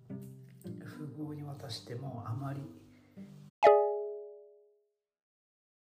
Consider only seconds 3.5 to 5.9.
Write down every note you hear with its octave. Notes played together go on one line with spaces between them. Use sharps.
G#4 D5 E5 G#5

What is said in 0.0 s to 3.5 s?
富豪に渡してもあまり